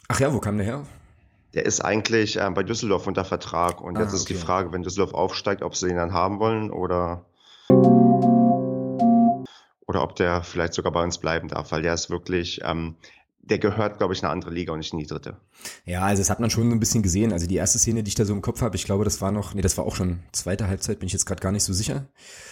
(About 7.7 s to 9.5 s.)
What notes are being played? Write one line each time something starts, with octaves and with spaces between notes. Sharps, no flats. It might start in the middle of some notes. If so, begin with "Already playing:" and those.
Already playing: C3 G3 C4 F#4 C5
A#3
A#3
A#3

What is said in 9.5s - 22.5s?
oder ob der vielleicht sogar bei uns bleiben darf, weil der ist wirklich, ähm, der gehört, glaube ich, in eine andere Liga und nicht in die dritte. Ja, also das hat man schon so ein bisschen gesehen. Also die erste Szene, die ich da so im Kopf habe, ich glaube, das war noch, nee, das war auch schon zweite Halbzeit, bin ich jetzt gerade gar nicht so sicher.